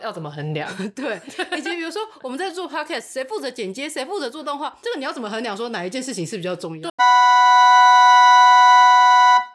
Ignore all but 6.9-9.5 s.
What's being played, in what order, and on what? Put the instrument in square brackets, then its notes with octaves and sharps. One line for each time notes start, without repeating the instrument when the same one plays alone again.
[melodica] F#5 B5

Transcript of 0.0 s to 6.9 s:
要怎么衡量？对，以及比如说我们在做 podcast，谁负责剪接，谁负责做动画，这个你要怎么衡量？说哪一件事情是比较重要？